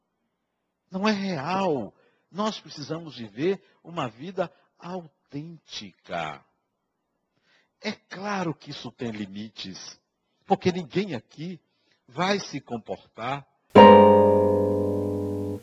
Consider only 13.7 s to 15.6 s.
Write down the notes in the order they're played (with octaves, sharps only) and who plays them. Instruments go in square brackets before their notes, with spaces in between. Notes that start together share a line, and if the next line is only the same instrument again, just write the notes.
[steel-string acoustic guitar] G2 G#3 B3 C5 D5 A#5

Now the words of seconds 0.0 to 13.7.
Não é real. Nós precisamos viver uma vida autêntica. É claro que isso tem limites, porque ninguém aqui vai se comportar